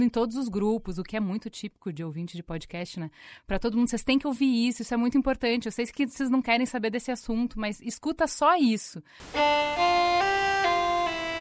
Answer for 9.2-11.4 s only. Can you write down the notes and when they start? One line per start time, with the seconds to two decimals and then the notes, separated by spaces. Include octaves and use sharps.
9.34 D4
9.78 F4
10.20 G4
10.64 F4
11.07 E4